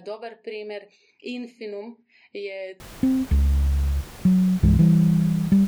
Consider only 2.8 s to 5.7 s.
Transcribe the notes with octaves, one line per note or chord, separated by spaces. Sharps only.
C4
C#2
F#3
C2 G2 E3 G#3
E3 G3
G3